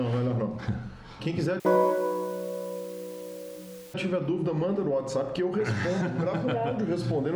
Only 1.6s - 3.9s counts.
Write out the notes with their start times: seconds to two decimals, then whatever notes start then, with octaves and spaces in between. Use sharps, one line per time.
1.65 F#3 D#4 B4 C#5